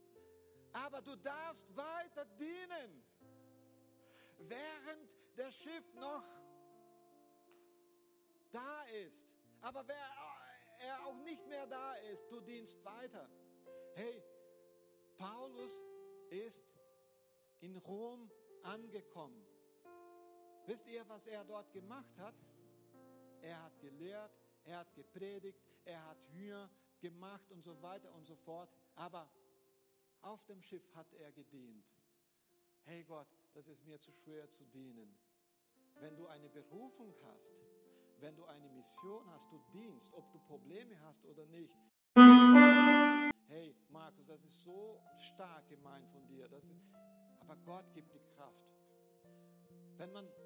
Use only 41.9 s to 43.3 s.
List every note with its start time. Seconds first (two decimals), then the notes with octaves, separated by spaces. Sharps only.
42.17 B3
42.54 D4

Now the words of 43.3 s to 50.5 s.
Hey, Markus, das ist so stark gemeint von dir. Das ist, aber Gott gibt die Kraft. Wenn man